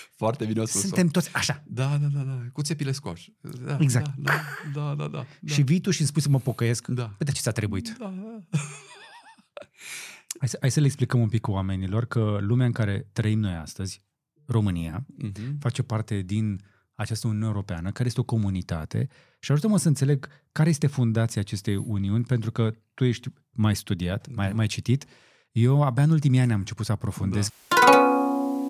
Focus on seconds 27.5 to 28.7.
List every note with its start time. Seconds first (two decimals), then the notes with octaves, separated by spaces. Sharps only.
27.71 F4
27.77 B4
27.82 B3
27.87 C#4
27.92 B3